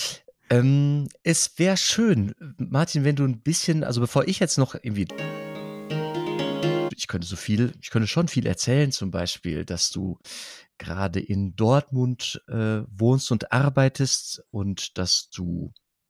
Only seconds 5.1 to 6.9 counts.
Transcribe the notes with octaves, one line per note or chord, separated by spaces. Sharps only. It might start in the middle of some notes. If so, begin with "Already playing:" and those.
Already playing: G#3 C#4 A#4
D#3 C#5
G#3
D#3 A#4
F4
G#3
C#4
D#3 F4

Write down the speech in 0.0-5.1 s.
Ähm, es wäre schön, Martin, wenn du ein bisschen, also bevor ich jetzt noch irgendwie,